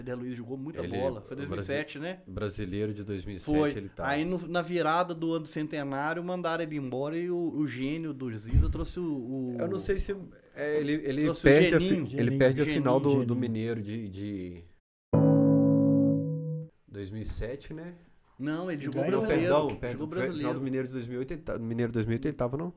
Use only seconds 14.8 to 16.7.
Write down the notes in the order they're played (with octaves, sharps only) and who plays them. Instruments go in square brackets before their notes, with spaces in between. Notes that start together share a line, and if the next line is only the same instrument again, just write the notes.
[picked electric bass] A2 [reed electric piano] D#3 B4 [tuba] C#4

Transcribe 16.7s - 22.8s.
2007, né? Não, ele jogou Ganhou. Não, brasileiro. perdão, jogou perdão. Final brasileiro. do Mineiro de 2008, ele tá, no Mineiro de 2008 ele tava, não?